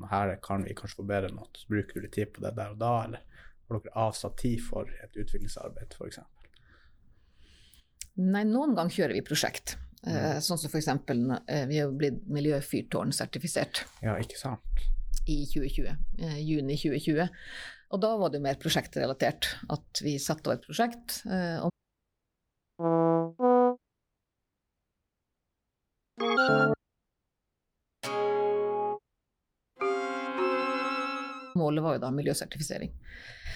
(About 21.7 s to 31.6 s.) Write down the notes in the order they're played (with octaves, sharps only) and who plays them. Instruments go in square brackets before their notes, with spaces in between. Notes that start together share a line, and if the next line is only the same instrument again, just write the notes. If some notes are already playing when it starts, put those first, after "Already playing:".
[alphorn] E3
B3
[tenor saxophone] A#3 [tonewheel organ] G#4 C#6
[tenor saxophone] C4 [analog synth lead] F6 [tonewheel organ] F#6
[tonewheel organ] D3 A3
[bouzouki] B2 G#3 C#4 G#4
[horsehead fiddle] C4 C5 [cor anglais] C#4 [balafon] G4 [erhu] F5
[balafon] F#4 A#5 [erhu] E6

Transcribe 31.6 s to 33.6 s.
målet var jo da miljøsertifisering.